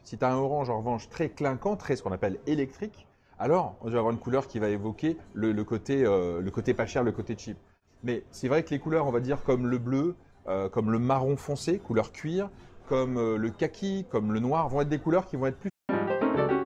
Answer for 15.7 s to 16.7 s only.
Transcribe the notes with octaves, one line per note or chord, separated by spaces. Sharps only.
G#2 F3 G3
G4 C5
A3 C4 C#4 D#4 A#4
C#2 F#3 A4 D5
C#4 F#4 G4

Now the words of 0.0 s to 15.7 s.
Si tu as un orange en revanche très clinquant, très ce qu'on appelle électrique, alors on va avoir une couleur qui va évoquer le, le côté euh, le côté pas cher, le côté cheap. Mais c'est vrai que les couleurs, on va dire comme le bleu, euh, comme le marron foncé, couleur cuir, comme euh, le kaki, comme le noir, vont être des couleurs qui vont être plus